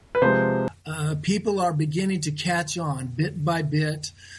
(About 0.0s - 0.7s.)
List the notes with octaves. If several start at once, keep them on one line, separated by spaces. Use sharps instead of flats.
B4
C3 F3 G#3 C5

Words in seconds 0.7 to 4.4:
uh, people are beginning to catch on bit by bit,